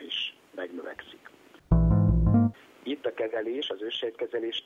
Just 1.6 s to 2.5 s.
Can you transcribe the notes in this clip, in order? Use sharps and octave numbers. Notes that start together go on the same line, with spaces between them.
A#1 E3
G#2
A#1
G#2
A#3